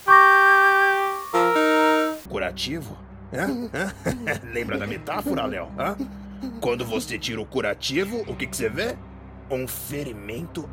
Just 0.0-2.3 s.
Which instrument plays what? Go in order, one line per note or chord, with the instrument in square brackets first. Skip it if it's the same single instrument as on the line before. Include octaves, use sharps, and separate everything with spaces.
[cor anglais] G4 [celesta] C#6 D6 A#6 [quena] G6
[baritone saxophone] F3 [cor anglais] A#4 [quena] E6
[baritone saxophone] D#4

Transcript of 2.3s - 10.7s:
curativo. Lembra da metáfora, Léo? Quando você tira o curativo, o que, que você vê? Um ferimento